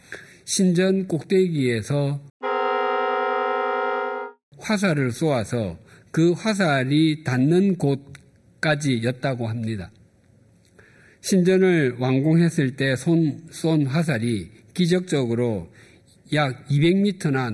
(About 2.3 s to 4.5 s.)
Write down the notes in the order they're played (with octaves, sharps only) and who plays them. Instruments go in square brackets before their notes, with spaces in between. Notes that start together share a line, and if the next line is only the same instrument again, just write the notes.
[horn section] B3 C4 G#4 A#4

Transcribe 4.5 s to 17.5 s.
화살을 쏘아서 그 화살이 닿는 곳까지였다고 합니다. 신전을 완공했을 때쏜 화살이 기적적으로 약 200m나